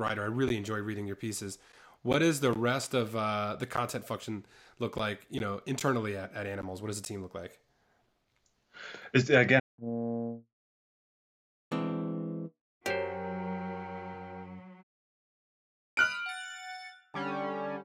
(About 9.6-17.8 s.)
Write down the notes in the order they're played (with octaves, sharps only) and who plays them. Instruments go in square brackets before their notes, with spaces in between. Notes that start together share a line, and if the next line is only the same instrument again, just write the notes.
[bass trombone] A#2
[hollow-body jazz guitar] E3 G#3 C4 D4
[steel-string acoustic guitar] F#2 [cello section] F#3 [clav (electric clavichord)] G4 C5 [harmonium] A#4 G5
[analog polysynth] B5 D#6 [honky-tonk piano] F6 F#6 D7
[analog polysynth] F#5 A6
D3 G3 C#4